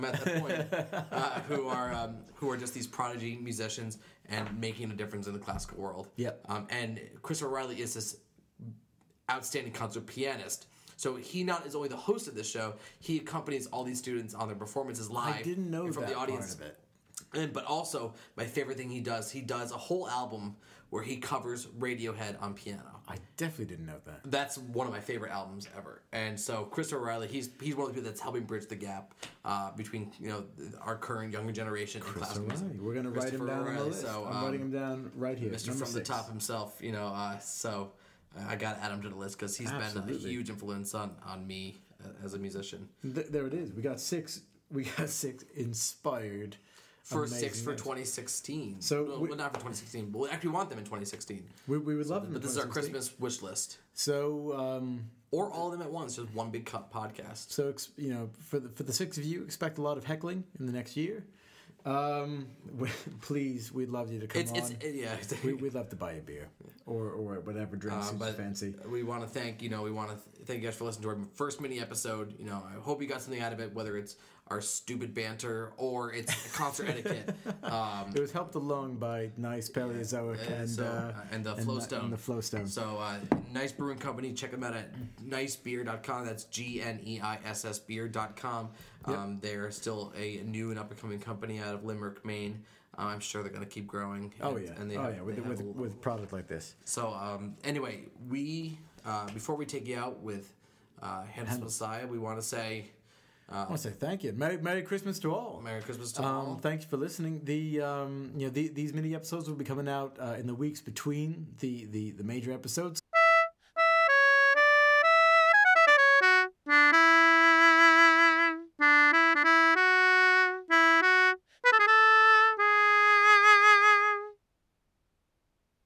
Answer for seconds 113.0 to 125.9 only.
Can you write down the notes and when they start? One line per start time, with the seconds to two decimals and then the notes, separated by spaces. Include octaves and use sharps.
113.14 E5
113.77 E5
114.08 C#5
114.56 D5
115.03 E5
115.54 G#5
115.65 F#5
115.76 E5
115.87 D5
115.98 C#5
116.22 F#4
116.69 D4
116.93 E4
118.81 D4
119.13 E4
119.36 D4
119.44 E4
119.76 F#4
120.70 E4
121.02 F#4
121.65 B4
121.73 A4
121.80 G#4
121.87 A4
122.59 G#4